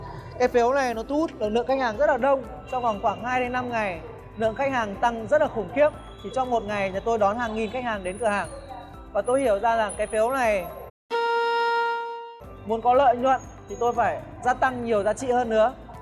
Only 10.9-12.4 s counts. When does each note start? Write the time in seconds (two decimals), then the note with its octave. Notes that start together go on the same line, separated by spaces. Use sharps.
11.11 A#4